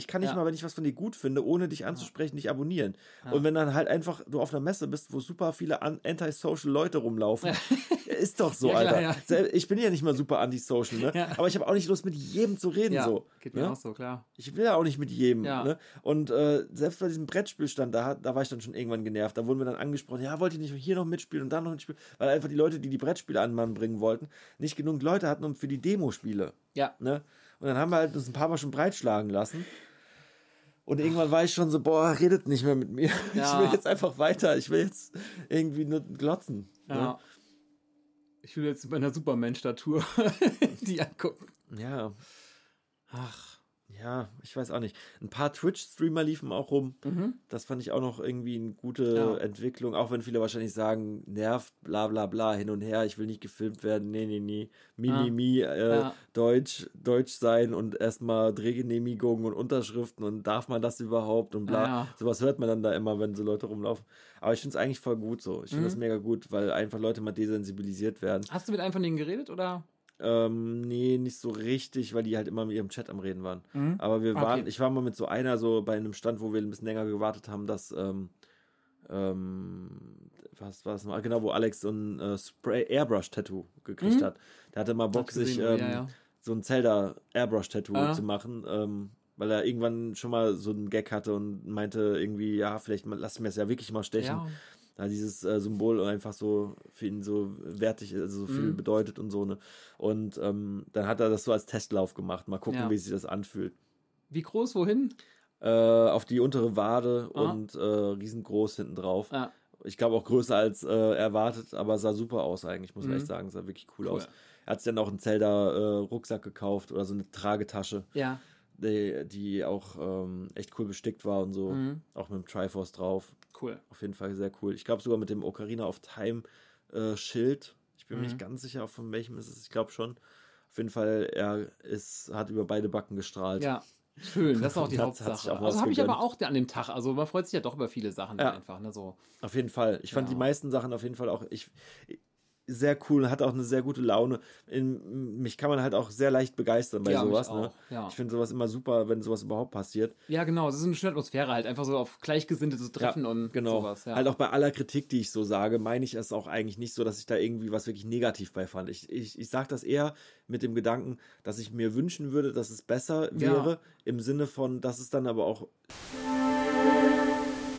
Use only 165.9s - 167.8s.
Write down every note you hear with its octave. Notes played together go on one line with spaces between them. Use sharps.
C4 D4 A4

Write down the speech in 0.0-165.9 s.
Ich kann nicht Ja. mal, wenn ich was von dir gut finde, ohne dich anzusprechen, dich abonnieren. Und wenn dann halt einfach du auf einer Messe bist, wo super viele an- anti-social Leute rumlaufen, ist doch so, Ja, klar, Alter. ja. Ich bin ja nicht mal super anti-social, ne? Ja. Aber ich habe auch nicht Lust, mit jedem zu reden, so. geht mir ne? auch so, klar. Ich will ja auch nicht mit jedem. Ja. Ne? Und äh, selbst bei diesem Brettspielstand, da, hat- da war ich dann schon irgendwann genervt. Da wurden wir dann angesprochen, ja, wollt ihr nicht hier noch mitspielen und da noch mitspielen? Weil einfach die Leute, die die Brettspiele an Mann bringen wollten, nicht genug Leute hatten um für die Demospiele. Ja. Ne? Und dann haben wir halt uns ein paar Mal schon breitschlagen lassen. Und irgendwann war ich schon so, boah, redet nicht mehr mit mir. Ja. Ich will jetzt einfach weiter. Ich will jetzt irgendwie nur glotzen. Ja. Ich will jetzt bei einer Superman-Statur die angucken. Ja, Ach. Ja, ich weiß auch nicht. Ein paar Twitch-Streamer liefen auch rum. Das fand ich auch noch irgendwie eine gute Mhm. Ja. Entwicklung. Auch wenn viele wahrscheinlich sagen, nervt, bla bla bla, hin und her, ich will nicht gefilmt werden. Nee, nee, nee. Mi, Ja. mi, mi, äh, Ja. Deutsch, Deutsch sein und erstmal Drehgenehmigungen und Unterschriften und darf man das überhaupt und bla. Ja. Sowas hört man dann da immer, wenn so Leute rumlaufen. Aber ich finde es eigentlich voll gut so. Ich finde Mhm. das mega gut, weil einfach Leute mal desensibilisiert werden. Hast du mit einem von denen geredet oder? Ähm, nee, nicht so richtig, weil die halt immer mit ihrem Chat am Reden waren. Aber wir Okay. waren, ich war mal mit so einer so bei einem Stand, wo wir ein bisschen länger gewartet haben, dass, ähm, ähm, was war das noch? Ah, Genau, wo Alex so ein äh, Spray Airbrush-Tattoo gekriegt hat. Der hatte mal Bock, gesehen, sich ja, ähm, ja. so ein Zelda Airbrush-Tattoo Ah. zu machen, ähm, weil er irgendwann schon mal so einen Gag hatte und meinte irgendwie, ja, vielleicht lass mir das ja wirklich mal stechen Ja. Da dieses äh, Symbol einfach so für ihn so wertig, also so Mhm. viel bedeutet und so, ne? Und ähm, dann hat er das so als Testlauf gemacht. Mal gucken, Ja. wie sich das anfühlt. Wie groß, wohin? Äh, auf die untere Wade Ah. und äh, riesengroß hinten drauf. Ja. Ich glaube auch größer als äh, erwartet, aber sah super aus eigentlich, muss man echt sagen. Sah wirklich cool, Mhm. Cool. aus. Er hat sich dann auch einen Zelda-Rucksack gekauft oder so eine Tragetasche, Ja. Die, die auch ähm, echt cool bestickt war und so. Mhm. Auch mit dem Triforce drauf. Cool. Auf jeden Fall sehr cool. Ich glaube sogar mit dem Ocarina of Time äh, Schild. Ich bin mir Mhm. nicht ganz sicher, von welchem ist es. Ich glaube schon. Auf jeden Fall, er ist, hat über beide Backen gestrahlt. Ja. Schön, das ist auch die Hat- hat Hauptsache. was also habe ich aber auch an dem Tag. Also man freut sich ja doch über viele Sachen Ja. einfach. Ne, so. Auf jeden Fall. Ich fand Ja. die meisten Sachen auf jeden Fall auch ich, sehr cool, hat auch eine sehr gute Laune. In, mich kann man halt auch sehr leicht begeistern bei Ja, sowas. Ne? ja. Ich finde sowas immer super, wenn sowas überhaupt passiert. Ja, genau. Es ist eine schöne Atmosphäre halt. Einfach so auf Gleichgesinnte zu treffen und genau. sowas. Ja. Halt auch bei aller Kritik, die ich so sage, meine ich es auch eigentlich nicht so, dass ich da irgendwie was wirklich negativ bei fand. Ich, ich, ich sage das eher mit dem Gedanken, dass ich mir wünschen würde, dass es besser Ja. wäre, im Sinne von, dass es dann aber auch